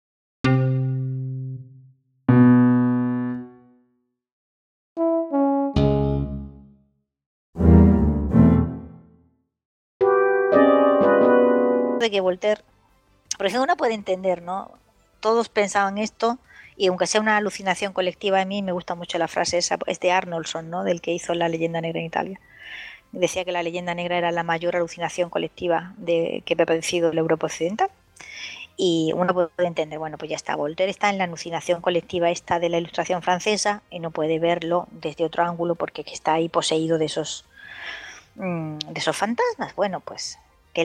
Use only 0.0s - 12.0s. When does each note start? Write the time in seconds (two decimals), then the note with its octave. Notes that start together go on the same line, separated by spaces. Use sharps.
0.44 C3
2.29 B2
4.97 E4
5.32 C#4
5.76 C#2 G#3
7.59 E2 G3 A#3
7.98 D2
8.31 E2 B2 A3 C4
10.01 F#4 G4 B4
10.52 C4 C#4 G#4 D5 D#5
11.01 G#3 F4 B4 D#5
11.21 B3 F#4 B4